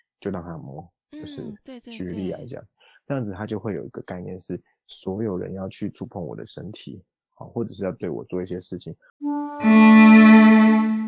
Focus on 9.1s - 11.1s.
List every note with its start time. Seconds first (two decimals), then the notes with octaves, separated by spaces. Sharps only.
9.21 D4
9.63 A3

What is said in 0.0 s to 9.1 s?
就让他摸。就是举例来讲，这样子他就会有一个概念是，所有人要去触碰我的身体，好，或者是要对我做一些事情，